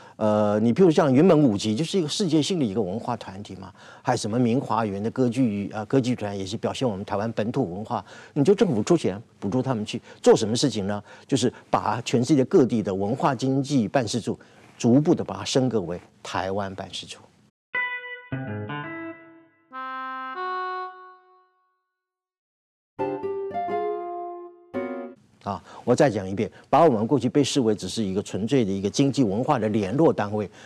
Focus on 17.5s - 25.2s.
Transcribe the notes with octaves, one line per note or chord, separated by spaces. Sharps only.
B4
C3
G#2
D3
E4
C4
F#4
C#3 D4 F4 G4 C5 A5
G4
D5 F5
F4 G#4 F5
B3 C4 F4 F#4 A#4 C#5